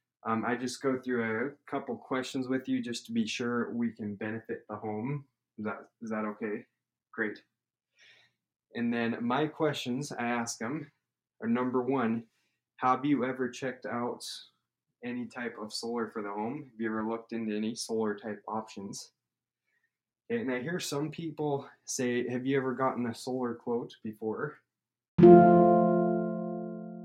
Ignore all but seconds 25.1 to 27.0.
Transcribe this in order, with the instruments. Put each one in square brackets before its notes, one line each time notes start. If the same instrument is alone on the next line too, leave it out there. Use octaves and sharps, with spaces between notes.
[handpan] F3 A3 F4